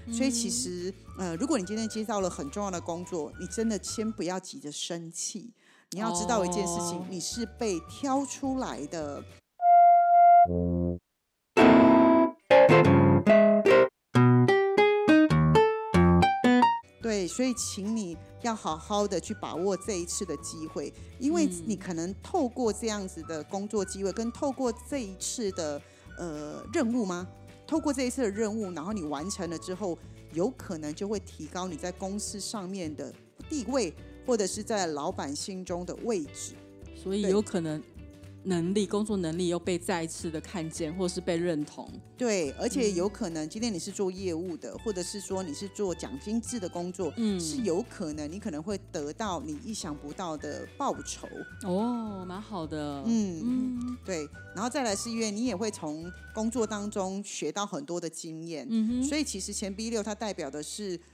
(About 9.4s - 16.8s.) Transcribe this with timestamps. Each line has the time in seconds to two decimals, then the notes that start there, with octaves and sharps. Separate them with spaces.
9.63 F5
10.47 F2
11.57 A#3 C4 D#4 E4 F#4 A4
12.51 C5 D5 G#5
12.69 D#3 B3 F4 A4 C5
12.84 G2 C#3 F3
13.27 G#3 E5
13.66 G4 A#4 C5
14.15 B2
14.48 G4
14.78 G#4
15.09 D#4
15.30 D#2
15.55 A4
15.94 F2
16.22 G5
16.44 B3
16.62 A#5